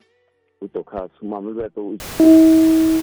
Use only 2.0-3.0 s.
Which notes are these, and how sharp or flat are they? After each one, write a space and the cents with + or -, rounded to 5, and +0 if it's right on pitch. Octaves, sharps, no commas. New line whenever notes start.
E4 -45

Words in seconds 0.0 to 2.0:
udocas umama olubete